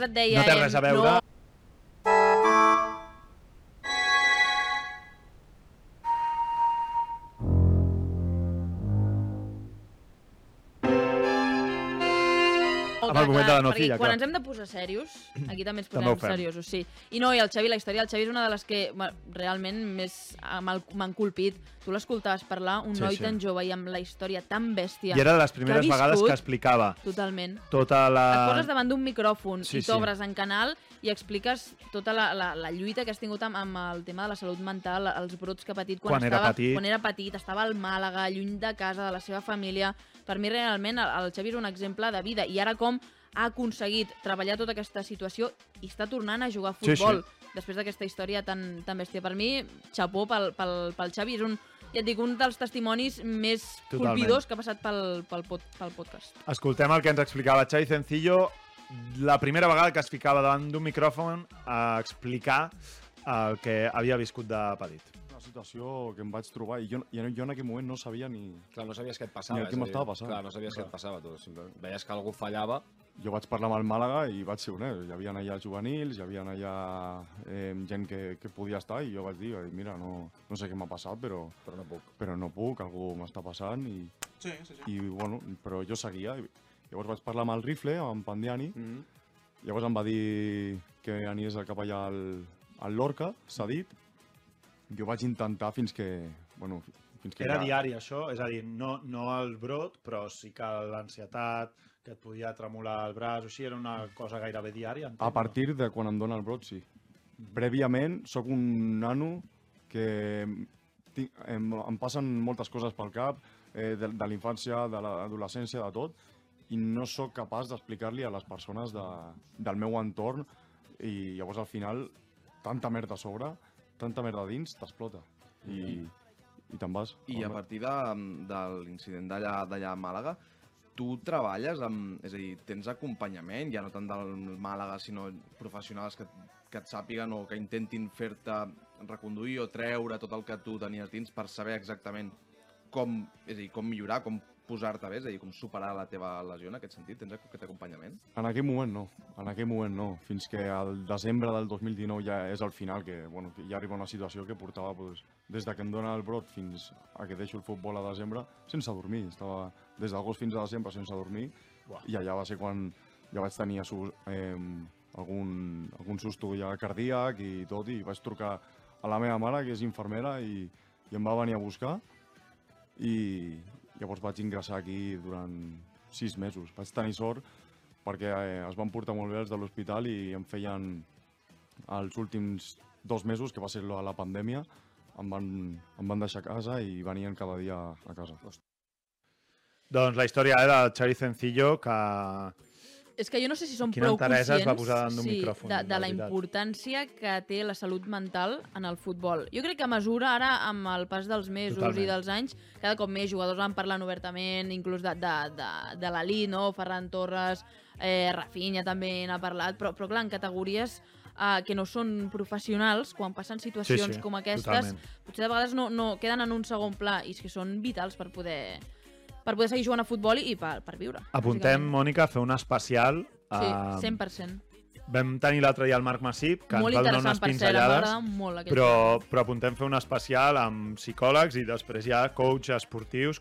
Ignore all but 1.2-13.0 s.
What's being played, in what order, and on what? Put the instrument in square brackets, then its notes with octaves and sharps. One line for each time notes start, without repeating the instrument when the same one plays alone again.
[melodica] G3 E5 G#5 [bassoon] A4
[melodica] A3 E4 D6
[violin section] F#5 G#5 C#6 G#6 B6
[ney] A#5
[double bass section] F1
F2
G#1
[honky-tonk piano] C3 C4 [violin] B3
[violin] D5 G#5
F4
[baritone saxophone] F4 [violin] C5
[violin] D#5 B5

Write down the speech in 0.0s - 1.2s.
et deia... No té res a veure no,